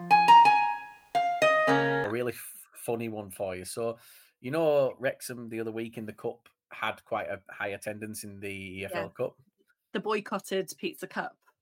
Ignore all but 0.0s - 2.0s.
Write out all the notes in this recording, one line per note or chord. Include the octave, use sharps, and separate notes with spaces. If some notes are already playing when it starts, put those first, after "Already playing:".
Already playing: F3
G#5
A#5
G#5
F5
D#5
C#3 A#3 C#4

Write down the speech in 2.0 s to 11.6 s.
a really f- funny one for you. So, you know, Wrexham the other week in the cup had quite a high attendance in the EFL Yeah. Cup. the boycotted pizza cup.